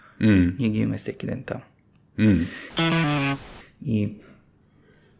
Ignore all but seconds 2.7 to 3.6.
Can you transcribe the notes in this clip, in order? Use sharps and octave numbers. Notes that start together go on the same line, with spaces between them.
E3
E3
D3
C#3